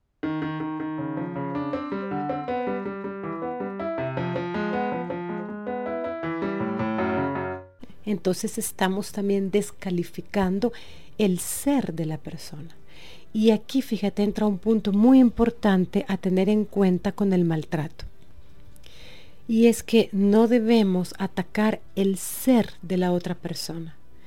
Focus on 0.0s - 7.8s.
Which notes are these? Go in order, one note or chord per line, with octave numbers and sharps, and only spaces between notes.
D#3
D#3
D#3
D#3
C#3
F3
C#3
D4
C4
G3
D3
C4
B3
G3
G3
G3
E3
B3
G3
E4
C3
F3
F3
G#3
B3
F3
F3
G#3
G#3
B3
E4
E4
E3
G3
A2
A2
F#2
C#3
F#2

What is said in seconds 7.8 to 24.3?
Entonces estamos también descalificando el ser de la persona. Y aquí, fíjate, entra un punto muy importante a tener en cuenta con el maltrato. Y es que no debemos atacar el ser de la otra persona,